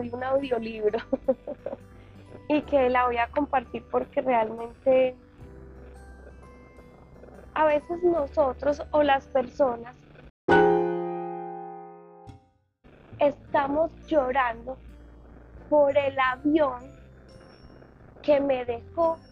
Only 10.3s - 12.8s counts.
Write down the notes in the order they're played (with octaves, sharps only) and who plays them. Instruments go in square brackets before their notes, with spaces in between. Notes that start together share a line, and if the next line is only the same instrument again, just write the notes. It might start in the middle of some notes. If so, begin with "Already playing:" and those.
[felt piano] F3 G#4 G5 A#5 F#6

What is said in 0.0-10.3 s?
de un audiolibro y que la voy a compartir porque realmente a veces nosotros o las personas